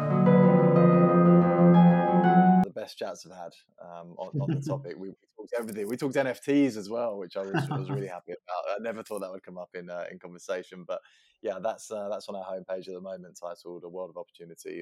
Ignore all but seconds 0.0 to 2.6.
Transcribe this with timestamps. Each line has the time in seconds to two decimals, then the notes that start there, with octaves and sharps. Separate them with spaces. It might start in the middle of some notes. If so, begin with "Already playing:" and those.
Already playing: A#2 D3 D#5
0.10 F#3
0.26 D3 B4
0.43 F2
0.59 D3
0.75 F3 D#5
0.92 F2
1.08 F3
1.25 F2
1.41 F2
1.58 F3
1.74 F2 G#5
1.91 F2
2.08 F#3
2.24 F#3 F#5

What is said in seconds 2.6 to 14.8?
the best chats I've had um, on, on, the topic. We, we, talked everything. We talked NFTs as well, which I was, was really happy about. I never thought that would come up in uh, in conversation, but yeah, that's uh, that's on our homepage at the moment, titled "A World of Opportunity: